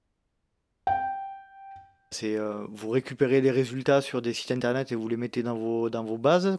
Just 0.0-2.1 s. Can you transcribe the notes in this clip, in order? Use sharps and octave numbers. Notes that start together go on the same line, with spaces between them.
G5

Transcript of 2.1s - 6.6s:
C'est euh, vous récupérez les résultats sur des sites internet et vous les mettez dans vos dans vos bases?